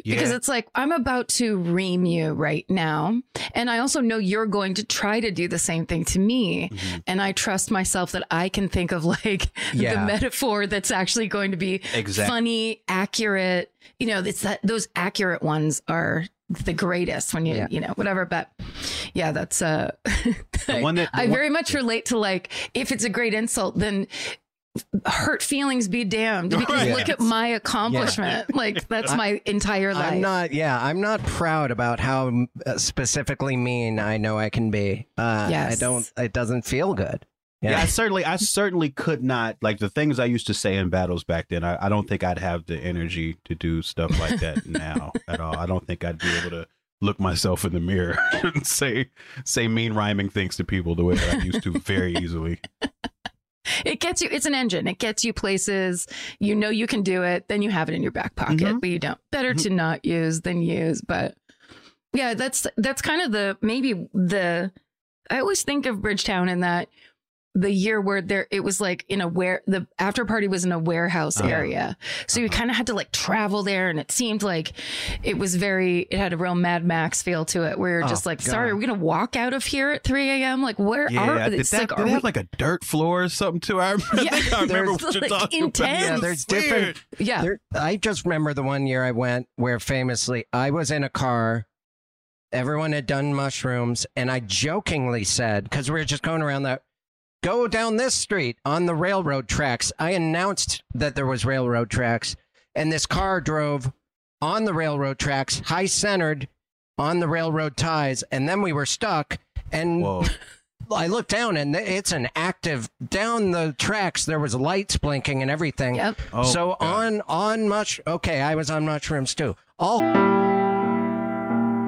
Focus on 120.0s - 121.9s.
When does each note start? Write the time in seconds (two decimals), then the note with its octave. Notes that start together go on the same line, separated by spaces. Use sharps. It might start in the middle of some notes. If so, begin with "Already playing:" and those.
Already playing: A#2 E4 G4
120.14 A#2 G3
120.82 A#2
121.50 A#2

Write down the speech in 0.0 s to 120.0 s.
because it's like I'm about to ream you right now, and I also know you're going to try to do the same thing to me, Mm-hmm. and I trust myself that I can think of like Yeah. the metaphor that's actually going to be Exactly. funny, accurate. You know, it's that those accurate ones are the greatest when you Yeah. you know whatever. But yeah, that's uh. The one that- the I one- very much relate to like if it's a great insult, then hurt feelings be damned because Right. look at my accomplishment. Like that's my entire life. I'm not. Yeah, I'm not proud about how uh, specifically mean I know I can be. Uh, Yes. I don't. It doesn't feel good. Yeah. I certainly, I certainly could not like the things I used to say in battles back then. I, I don't think I'd have the energy to do stuff like that now at all. I don't think I'd be able to look myself in the mirror and say say mean rhyming things to people the way that I used to very easily. It gets you. It's an engine. It gets you places. You know you can do it. Then you have it in your back pocket, Mhm. but you don't. Better to not use than use. But yeah, that's that's kind of the maybe the. I always think of Bridgetown in that the year where there it was like in a where the after party was in a warehouse Uh-huh. area so you kind of had to like travel there and it seemed like it was very it had a real mad max feel to it where you're Oh, just like God. sorry are we gonna walk out of here at 3 a.m like where Yeah, are did it's that, like did are they we have like a dirt floor or something too? I, remember, I Yeah, think I remember there's, what you're like, talking intense. about. Yeah, there's was different- yeah There, I just remember the one year I went where famously I was in a car. Everyone had done mushrooms, and I jokingly said, because we were just going around that, go down this street on the railroad tracks. I announced that there was railroad tracks, and this car drove on the railroad tracks, high centered, on the railroad ties, and then we were stuck. And Whoa. I looked down, and it's an active down the tracks. There was lights blinking and everything. Yep. Oh, so God. on on mush. Okay, I was on mushrooms too. All